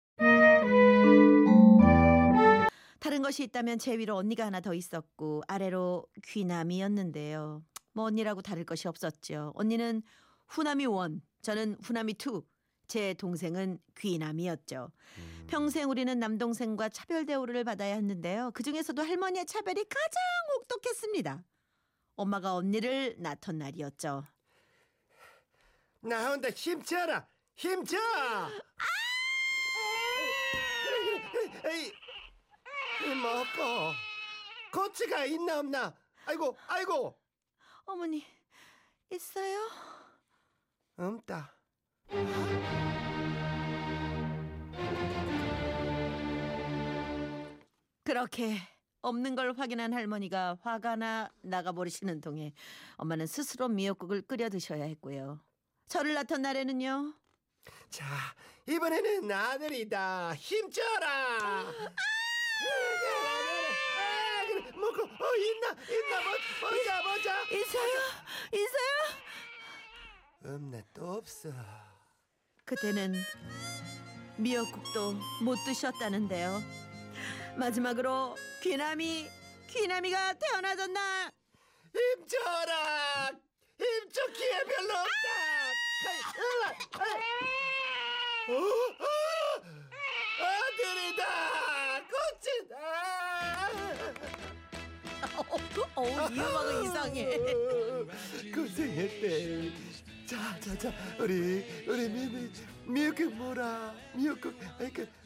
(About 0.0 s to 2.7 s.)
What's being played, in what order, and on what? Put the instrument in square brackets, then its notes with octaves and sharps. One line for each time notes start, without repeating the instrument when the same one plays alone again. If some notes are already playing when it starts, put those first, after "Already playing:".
[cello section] A#3 D#5
G#3 B4
[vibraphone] D4 A4
G3 A3 C5
[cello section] E2 D5 [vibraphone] B3 G5
[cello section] G3 A4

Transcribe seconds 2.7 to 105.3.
다른 것이 있다면 제 위로 언니가 하나 더 있었고 아래로 귀남이었는데요. 뭐 언니라고 다를 것이 없었죠. 언니는 후남이 one, 저는 후남이 two. 제 동생은 귀남이었죠. 평생 우리는 남동생과 차별 대우를 받아야 했는데요. 그 중에서도 할머니의 차별이 가장 혹독했습니다. 엄마가 언니를 낳던 날이었죠. 나 혼자 힘줘라. 힘줘. 에이, 이 먹고 고치가 있나 없나? 아이고, 아이고, 어머니 있어요? 없다. 그렇게 없는 걸 확인한 할머니가 화가 나 나가버리시는 동에 엄마는 스스로 미역국을 끓여 드셔야 했고요. 저를 낳던 날에는요. 자, 이번에는 아들이다. 힘줘라. 아, 그래, 먹고 어 있나 있나 보, 보자 보자. 있어요? 있어요? 없네 또 없어. 그때는 미역국도 못 드셨다는데요. 마지막으로 귀남이 귀남이가 태어나던 날 힘줘라. 힘줘 기회 별로 없다. 아들이다. 꽃이다. 어우 이 음악은 이상해. 고생했대. 자, 자, 자, 우리 우리 미미 미역국 뭐라 미역국. 아이고,